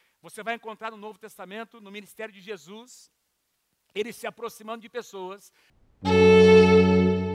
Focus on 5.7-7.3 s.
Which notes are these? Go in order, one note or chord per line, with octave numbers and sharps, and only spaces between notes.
F#2 A4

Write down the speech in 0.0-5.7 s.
você vai encontrar no Novo Testamento, no ministério de Jesus, ele se aproximando de pessoas,